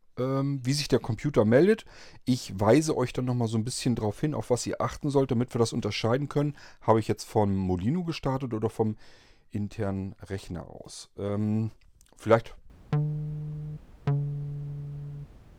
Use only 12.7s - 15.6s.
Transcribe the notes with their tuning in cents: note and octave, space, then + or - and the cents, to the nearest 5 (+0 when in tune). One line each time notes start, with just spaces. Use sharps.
D3 +45
D3 -35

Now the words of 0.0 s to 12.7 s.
ähm, wie sich der Computer meldet. Ich weise euch dann nochmal so ein bisschen darauf hin, auf was ihr achten sollt, damit wir das unterscheiden können. Habe ich jetzt vom Molino gestartet oder vom internen Rechner aus? Ähm, vielleicht